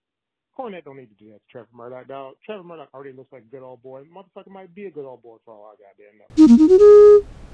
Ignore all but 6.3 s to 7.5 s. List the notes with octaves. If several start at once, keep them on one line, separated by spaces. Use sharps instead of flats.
D#4
A#3
D#4
F#4
G#4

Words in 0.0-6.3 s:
Cornette don't need to do that to Trevor Murdoch, dog. Trevor Murdoch already looks like a good old boy. Motherfucker might be a good old boy for all I goddamn know.